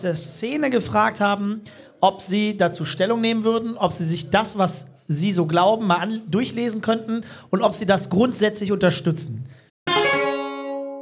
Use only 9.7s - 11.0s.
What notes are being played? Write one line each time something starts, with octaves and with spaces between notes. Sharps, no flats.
F4
G#4
C#5
C#4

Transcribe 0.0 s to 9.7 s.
der Szene gefragt haben, ob sie dazu Stellung nehmen würden, ob sie sich das, was sie so glauben, mal durchlesen könnten und ob sie das grundsätzlich unterstützen.